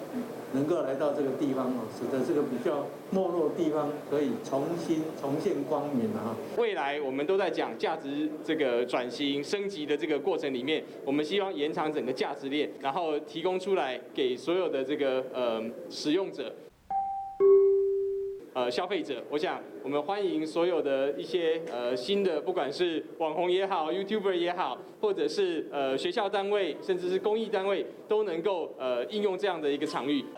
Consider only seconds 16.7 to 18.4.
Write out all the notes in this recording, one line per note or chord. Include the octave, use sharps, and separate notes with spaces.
G5
G4